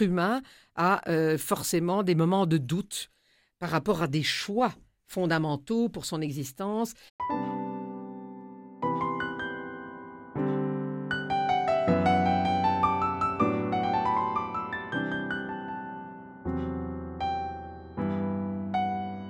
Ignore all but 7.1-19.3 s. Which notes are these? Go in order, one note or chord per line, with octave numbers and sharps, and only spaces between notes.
B5
C3 G3 B3 D4 A5
C3 E3 B3 B5
C6
F#6
G6
D3 G3 C4
F#6
G5
F#5
E5
F#2 E3 B3 E5
F#5
G5
G5
A5
D6
E6
E6
A2 F#3 B3 D4 D6
F#5
G5
A5
B5
C6
D6
E6
A6
C3 E3 G3 D4 G6
G6
F#6
A5
A5
E2 C3 F#3 C4
G5
G2 E3 B3 E4
F#5